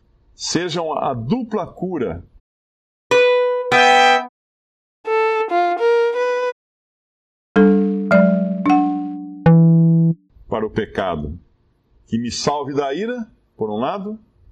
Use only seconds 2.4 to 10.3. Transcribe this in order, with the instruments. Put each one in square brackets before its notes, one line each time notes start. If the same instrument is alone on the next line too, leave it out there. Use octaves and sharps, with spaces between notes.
[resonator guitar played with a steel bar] B4
[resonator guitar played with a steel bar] B3 [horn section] E5 G5
[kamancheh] A4
F4
A#4
B4
[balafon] G3 D4 A4
F#3 G#3 D5
D4 F#5
[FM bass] E3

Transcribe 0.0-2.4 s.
sejam a dupla cura